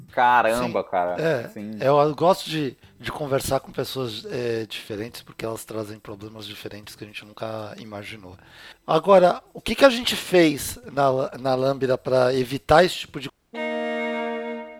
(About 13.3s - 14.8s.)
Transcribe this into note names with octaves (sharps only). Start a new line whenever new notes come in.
A#3 D#4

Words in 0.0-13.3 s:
Caramba, Sim. cara. É, Sim. Eu gosto de, de conversar com pessoas é, diferentes porque elas trazem problemas diferentes que a gente nunca imaginou. Agora, o que, que a gente fez na, na Lambda para evitar esse tipo de